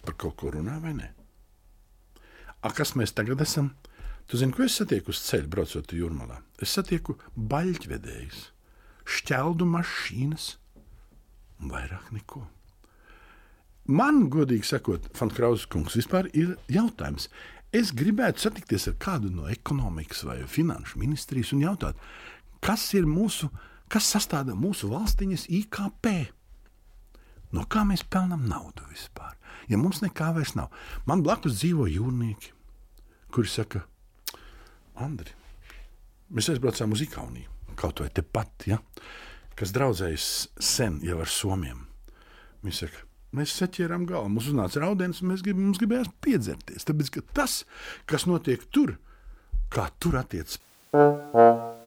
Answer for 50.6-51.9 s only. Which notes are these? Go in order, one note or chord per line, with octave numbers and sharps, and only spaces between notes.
D3
A#2